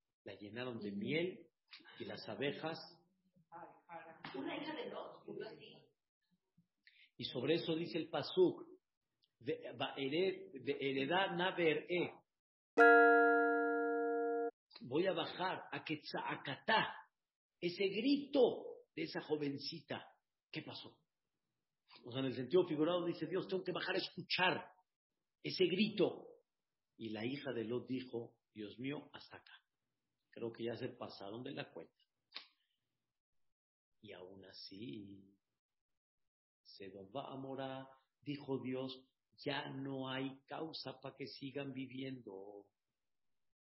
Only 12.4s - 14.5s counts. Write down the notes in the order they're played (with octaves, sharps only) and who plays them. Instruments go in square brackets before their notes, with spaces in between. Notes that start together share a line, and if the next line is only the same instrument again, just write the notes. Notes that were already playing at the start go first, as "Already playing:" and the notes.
[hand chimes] D4 A#4 F5 F6 G#6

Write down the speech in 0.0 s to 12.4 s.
la llenaron de miel y las abejas. Una hija de dos, Y sobre eso dice el Pasuk, heredad naver e,